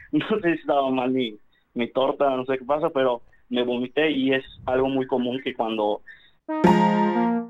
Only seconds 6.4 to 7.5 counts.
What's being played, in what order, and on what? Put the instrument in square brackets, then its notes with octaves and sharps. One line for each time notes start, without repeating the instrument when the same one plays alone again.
[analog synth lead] D#4
[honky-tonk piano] F3 A#5 [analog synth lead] G#3
[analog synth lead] A#3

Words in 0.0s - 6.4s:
no sé si estaba mal mi, mi torta, no sé qué pasa, pero me vomité y es algo muy común que cuando